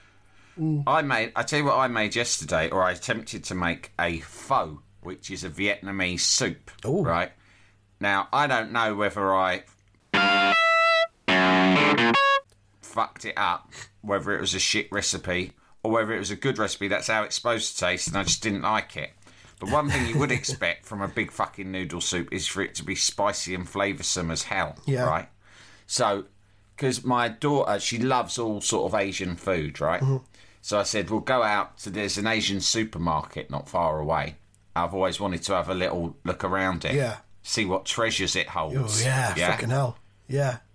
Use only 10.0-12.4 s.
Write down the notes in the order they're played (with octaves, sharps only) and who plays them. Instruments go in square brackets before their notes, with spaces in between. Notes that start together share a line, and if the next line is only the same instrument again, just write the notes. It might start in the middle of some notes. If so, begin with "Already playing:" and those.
[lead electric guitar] G2 F5
E5
F#2
G#2 D3
A#2
C#5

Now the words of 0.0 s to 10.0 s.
I made. I tell you what, I made yesterday, or I attempted to make a pho, which is a Vietnamese soup. Ooh. Right now, I don't know whether I